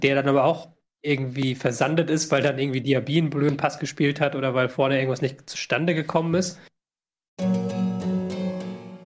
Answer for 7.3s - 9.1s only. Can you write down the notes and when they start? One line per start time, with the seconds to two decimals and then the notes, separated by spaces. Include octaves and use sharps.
7.39 F#3 C#5
7.42 A#2
7.54 A#4
7.69 A#2 F#3 G#4
8.00 F2 D#3 F#3
8.30 F2 D#3 F#3 C5
8.60 A#2 F3